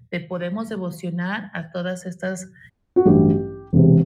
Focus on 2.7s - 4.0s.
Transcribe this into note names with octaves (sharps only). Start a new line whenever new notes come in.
F#4
A1 G2 F#3 G4
E1 E2 C3